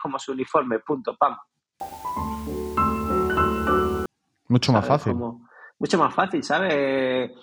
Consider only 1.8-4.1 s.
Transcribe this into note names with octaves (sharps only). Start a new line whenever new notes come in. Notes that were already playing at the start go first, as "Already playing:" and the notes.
G5
A5
B5
D2 A5 C6
D3 F#3
D2 C6 E6
D3 F#3
F#6
D2 C6 E6
D3 F#3 D6 F#6